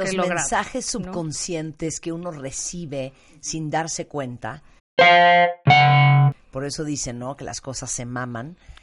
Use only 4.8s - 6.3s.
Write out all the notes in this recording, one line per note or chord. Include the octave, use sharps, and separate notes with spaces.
C5 F5
C#3 F#5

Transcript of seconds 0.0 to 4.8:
que los logrado, mensajes ¿no? subconscientes que uno recibe sin darse cuenta,